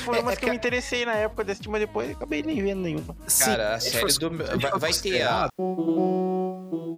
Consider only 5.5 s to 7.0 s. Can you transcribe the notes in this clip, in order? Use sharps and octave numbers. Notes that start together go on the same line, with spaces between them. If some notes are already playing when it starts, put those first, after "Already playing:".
F#3
E3
E3
F#3
E3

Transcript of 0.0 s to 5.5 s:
foram é- umas é que eu me interessei na época desse mas depois eu acabei nem vendo nenhuma. Cara, a série do. Vai, fosse vai ter a,